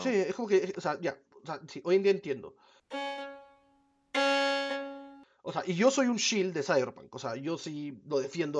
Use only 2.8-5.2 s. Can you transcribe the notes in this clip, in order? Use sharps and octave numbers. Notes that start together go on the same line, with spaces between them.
C#4
C#4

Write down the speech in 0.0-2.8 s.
sí, es como que, o sea, ya, o sea, sí, hoy en día entiendo.